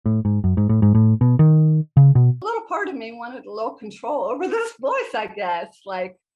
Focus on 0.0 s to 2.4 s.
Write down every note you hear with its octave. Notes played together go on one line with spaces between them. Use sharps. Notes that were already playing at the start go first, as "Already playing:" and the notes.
A2
G#2
F#2
G#2
A2
G#2
A2
B2
D#3
C#3
B2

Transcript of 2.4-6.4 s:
little part of me wanted a little control over this voice, I guess. Like,